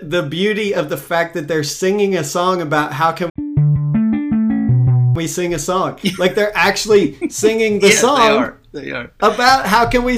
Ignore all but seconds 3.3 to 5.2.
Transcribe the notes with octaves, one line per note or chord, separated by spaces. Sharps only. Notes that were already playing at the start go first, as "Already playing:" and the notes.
D4
D3
D3
A3
D4
A3
C#4
B2
B2